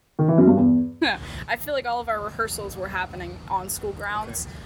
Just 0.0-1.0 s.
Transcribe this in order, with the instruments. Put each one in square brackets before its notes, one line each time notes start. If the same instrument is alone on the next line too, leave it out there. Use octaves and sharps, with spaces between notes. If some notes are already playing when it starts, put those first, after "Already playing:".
[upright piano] D#3
E3
F#2
G2
E2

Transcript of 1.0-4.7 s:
I feel like all of our rehearsals were happening on school grounds.